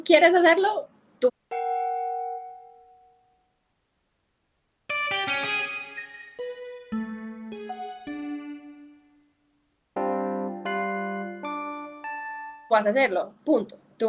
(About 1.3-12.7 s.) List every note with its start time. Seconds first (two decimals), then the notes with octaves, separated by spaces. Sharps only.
1.51 A#4 F#5 G5
4.90 D5
5.12 G4
5.28 C#4
5.43 G#4
5.97 A#6
6.39 B4
6.92 A3
7.52 G#4
7.69 F#5
8.07 D4
9.96 G3 C4 D4 F4
10.65 G3 F4 F#6 C7
11.43 D4 D6
12.04 A5